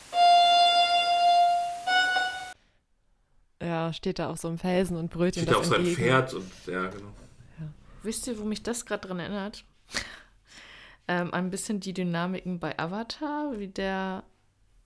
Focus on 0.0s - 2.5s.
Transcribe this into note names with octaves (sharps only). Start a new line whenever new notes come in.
F5
F#5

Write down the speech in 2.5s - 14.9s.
Ja, steht da auf so einem Felsen und brüllt Steht das auf seinem. Pferd und ja, genau. Wisst ihr, wo mich das gerade dran erinnert? Ähm, ein bisschen die Dynamiken bei Avatar, wie der.